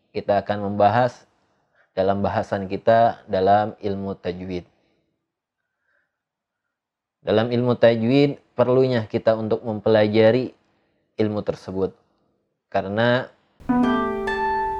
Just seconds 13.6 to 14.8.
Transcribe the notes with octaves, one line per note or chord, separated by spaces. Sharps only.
B3
A3 G4
A5